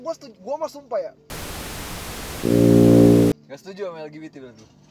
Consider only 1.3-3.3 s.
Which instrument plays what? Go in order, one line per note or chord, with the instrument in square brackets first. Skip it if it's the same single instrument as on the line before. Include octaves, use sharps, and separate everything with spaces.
[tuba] A#1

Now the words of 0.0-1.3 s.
Gua setuju gua mah sumpah ya.